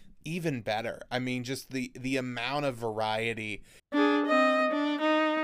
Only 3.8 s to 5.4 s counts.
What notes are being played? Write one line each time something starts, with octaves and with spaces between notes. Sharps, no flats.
D4 G#4
C4 D#5
D4
D#4